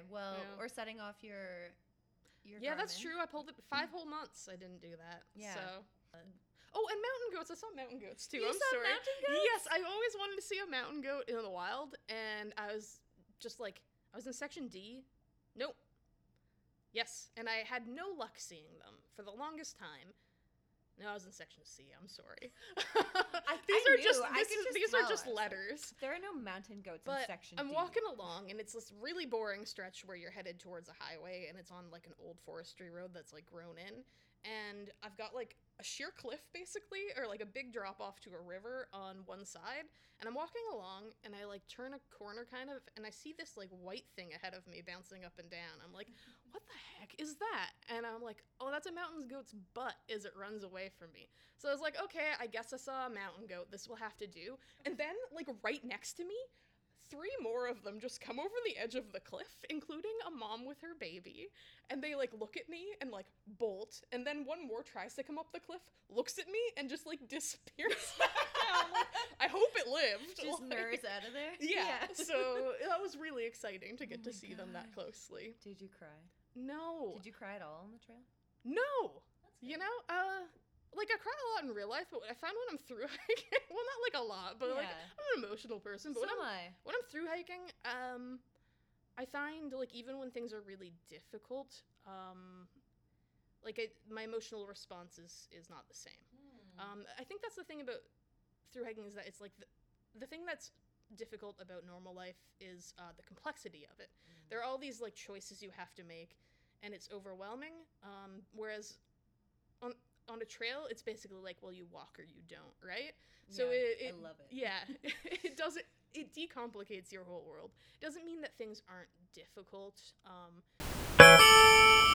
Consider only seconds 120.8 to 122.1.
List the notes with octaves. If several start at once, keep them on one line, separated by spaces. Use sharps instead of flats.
E3 B4 C#5 E6 D7 G7
A4 D6 C#7 F#7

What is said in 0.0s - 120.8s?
Well, Yeah. or setting off your your Yeah, that's true. I pulled it five whole months. I didn't do that. Yeah. So. Oh, and mountain goats. I saw mountain goats too. You I'm saw sorry. mountain goats? Yes, I always wanted to see a mountain goat in the wild, and I was just like, I was in section D. Nope. Yes, and I had no luck seeing them for the longest time. No, I was in section C. I'm sorry. these I are knew. just, I this is- just these are just I letters. There are no mountain goats in section I'm D. walking along, and it's this really boring stretch where you're headed towards a highway, and it's on like an old forestry road that's like grown in. And I've got like a sheer cliff, basically, or like a big drop off to a river on one side. And I'm walking along, and I like turn a corner kind of, and I see this like white thing ahead of me bouncing up and down. I'm like, what the heck is that? And I'm like, oh, that's a mountain goat's butt as it runs away from me. So I was like, okay, I guess I saw a mountain goat. This will have to do. And then, like, right next to me, three more of them just come over the edge of the cliff, including a mom with her baby. And they, like, look at me and, like, bolt. And then one more tries to come up the cliff, looks at me, and just, like, disappears. Like, I hope it lived. Just like- nurse out of there. Yeah. so that was really exciting to get Oh to my see them that closely. Did you cry? No. Did you cry at all on the trail? No. You know, uh, like I cry a lot in real life, but I found when I'm through hiking, well, not like a lot, but like I'm an emotional person. But so when am I'm I. when I'm through hiking, um, I find like even when things are really difficult, um, like I, my emotional response is is not the same. Um, I think that's the thing about through hiking is that it's like the, the thing that's difficult about normal life is uh, the complexity of it. There are all these like choices you have to make, and it's overwhelming. Um, whereas on on a trail, it's basically like, well, you walk or you don't, right? So Yeah, it, I love it. Yeah, it doesn't. It decomplicates your whole world. It doesn't mean that things aren't difficult um,